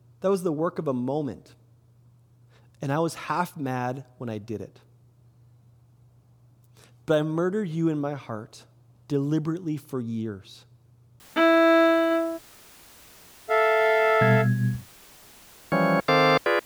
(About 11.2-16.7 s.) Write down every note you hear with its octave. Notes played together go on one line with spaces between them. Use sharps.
E4
A4 E5 F5
B2 G3 G#6
E3 F3 G3 C#4 C#5
D#3 C4 A4 C5 F5 D6
F4 G#4 B4 D5